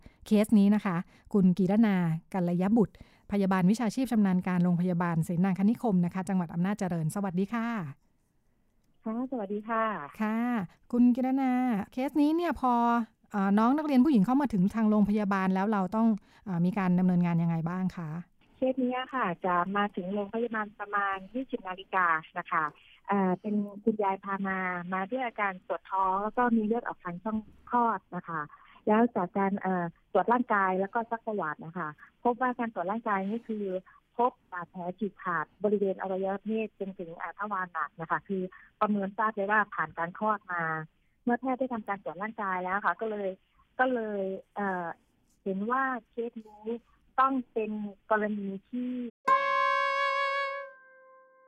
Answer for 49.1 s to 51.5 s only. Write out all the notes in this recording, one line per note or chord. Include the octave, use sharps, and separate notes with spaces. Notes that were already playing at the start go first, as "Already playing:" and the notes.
C5 C#5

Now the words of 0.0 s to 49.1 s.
เคสนี้นะคะคุณกีรนากัลยบุตรพยาบาลวิชาชีพชำนาญการโรงพยาบาลเสนาคณิคมนะคะ จังหวัดอำนาจเจริญสวัสดีค่ะค่ะสวัสดีค่ะค่ะคุณกิรนาเคสนี้เนี่ยพอน้องนักเรียนผู้หญิงเข้ามาถึงทางโรงพยาบาลแล้วเราต้องอมีการดำเนินงานยังไงบ้างคะ เคสนี้ค่ะ จะมาถึงโรงพยาบาลประมาณ 20 นาฬิกา นะคะเป็นคุณยายพามามาด้วยอาการปวดท้องแล้วก็มีเลือดออกทางช่องคลอดนะคะแล้วจากการตรวจร่างกายแล้วก็ซักประวัตินะคะพบว่าการตรวจร่างกายนี่คือพบบาดแผลฉีกขาดบริเวณอวัยวะเพศจนถึงอาทวารหนักนะคะ คือประเมินทราบได้ว่าผ่านการคลอดมาเมื่อแพทย์ได้ทำการตรวจร่างกายแล้วค่ะ ก็เลยก็เลยเเห็นว่าเคสนี้ต้องเป็นกรณีที่